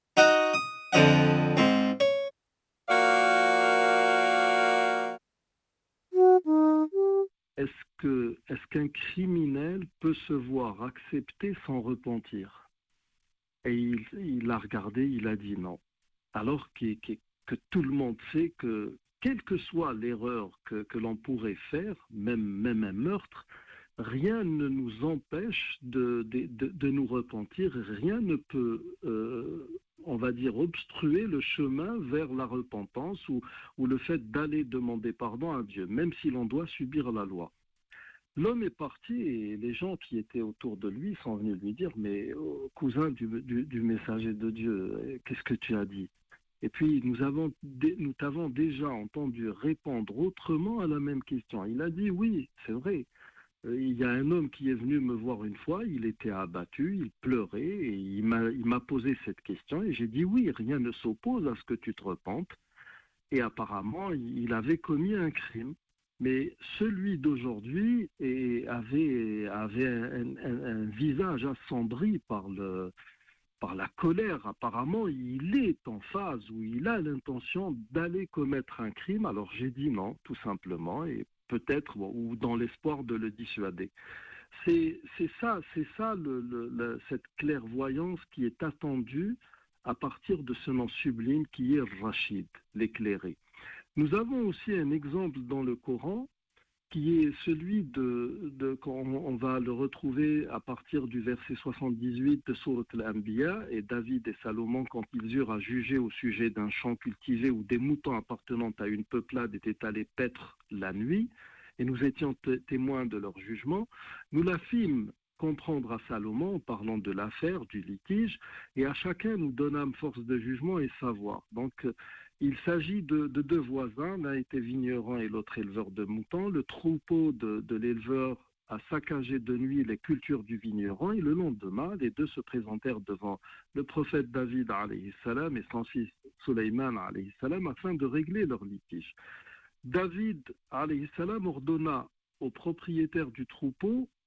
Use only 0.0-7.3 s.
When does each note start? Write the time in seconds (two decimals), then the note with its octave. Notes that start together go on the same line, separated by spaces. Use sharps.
0.17 D#4 F#4 D#5 F#5
0.54 D#6
0.93 F2 D3 F3 D#5 F#5
1.57 G#2 C4
2.00 C#5
2.89 F3 A#3 F#4 A#4 D5 F5
6.13 F#4
6.45 D#4
6.93 G4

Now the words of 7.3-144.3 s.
est-ce qu'un criminel peut se voir accepter sans repentir? Et il, a regardé, il a dit non. Alors que, tout le monde sait que quelle que soit l'erreur que, l'on pourrait faire, même, un meurtre, rien ne nous empêche de nous repentir, rien ne peut, euh, on va dire, obstruer le chemin vers la repentance ou, le fait d'aller demander pardon à Dieu, même si l'on doit subir la loi. L'homme est parti et les gens qui étaient autour de lui sont venus lui dire Mais oh, cousin du, messager de Dieu, qu'est-ce que tu as dit? Et puis nous avons nous t'avons déjà entendu répondre autrement à la même question. Il a dit Oui, c'est vrai. Euh, Il y a un homme qui est venu me voir une fois, il était abattu, il pleurait et il m'a posé cette question et j'ai dit oui, rien ne s'oppose à ce que tu te repentes. Et apparemment, il avait commis un crime. Mais celui d'aujourd'hui avait, un, visage assombri par, la colère. Apparemment, il est en phase où il a l'intention d'aller commettre un crime. Alors j'ai dit non, tout simplement, peut-être, ou dans l'espoir de le dissuader. C'est ça, c'est ça cette clairvoyance qui est attendue à partir de ce nom sublime qui est Rachid, l'éclairé. Nous avons aussi un exemple dans le Coran qui est celui de, quand on va le retrouver à partir du verset 78 de Surat al-Anbiya et David et Salomon quand ils eurent à juger au sujet d'un champ cultivé où des moutons appartenant à une peuplade étaient allés paître la nuit et nous étions té- témoins de leur jugement, nous la fîmes comprendre à Salomon en parlant de l'affaire, du litige, et à chacun nous donnâmes force de jugement et savoir. Donc, il s'agit de, de deux voisins, l'un était vigneron et l'autre éleveur de moutons. Le troupeau de, l'éleveur a saccagé de nuit les cultures du vigneron et le lendemain, les deux se présentèrent devant le prophète David salam et son fils Sulayman alayhi salam afin de régler leur litige. David salam ordonna au propriétaire du troupeau